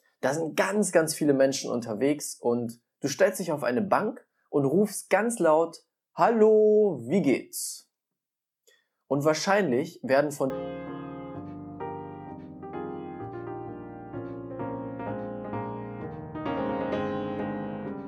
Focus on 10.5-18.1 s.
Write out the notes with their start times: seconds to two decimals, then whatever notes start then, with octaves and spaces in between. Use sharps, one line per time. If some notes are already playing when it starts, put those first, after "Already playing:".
Already playing: D#2 C#3 F3 G#4 C5
10.87 D#2 C#3 F3
11.34 G1 G2 F3
11.80 G1 G2 F3 G4 A#4
12.27 F2 D#3 G3
12.63 G4
12.73 F2 D#3 G3 F4 G#4
13.20 A#1 A#2 G3 G4
13.33 F4
13.46 D#4 G4
13.66 A#1 A#2 G3
14.13 C2 A#2 F3 C#4 F4
14.51 C4
14.59 C2 A#2 F3 A#3 C#4
14.99 A#3
15.06 A#1 A#2 F3 G#3 C4
15.44 G#3
15.52 A#1 A#2 F3 A#3
15.99 F1 D#2 D#3
16.35 D#4
16.46 F1 D#2 D#3 A#3 C#4
16.57 G#3 C4
16.69 A#3
16.81 G#3 C4
16.92 G1 G2 D#3 G#3 C4
17.39 G1 G2 D#3 G#3 C4
17.85 C#3 G3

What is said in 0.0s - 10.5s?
Da sind ganz, ganz viele Menschen unterwegs und du stellst dich auf eine Bank und rufst ganz laut, Hallo, wie geht's? Und wahrscheinlich werden von